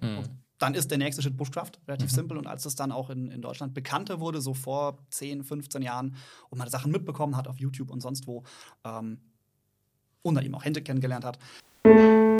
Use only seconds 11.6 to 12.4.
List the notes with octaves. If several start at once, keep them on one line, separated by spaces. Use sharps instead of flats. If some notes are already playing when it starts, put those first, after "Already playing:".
A3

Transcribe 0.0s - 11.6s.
Und dann ist der nächste Schritt Bushcraft, relativ simpel. Und als das dann auch in, in Deutschland bekannter wurde, so vor 10, 15 Jahren, und man Sachen mitbekommen hat auf YouTube und sonst wo, ähm, und dann eben auch Hände kennengelernt hat,